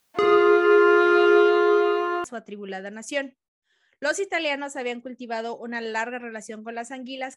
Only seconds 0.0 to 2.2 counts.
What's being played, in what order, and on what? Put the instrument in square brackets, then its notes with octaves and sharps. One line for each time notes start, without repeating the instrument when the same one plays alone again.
[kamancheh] F4 [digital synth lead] G#4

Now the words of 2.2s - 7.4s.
su atribulada nación. Los italianos habían cultivado una larga relación con las anguilas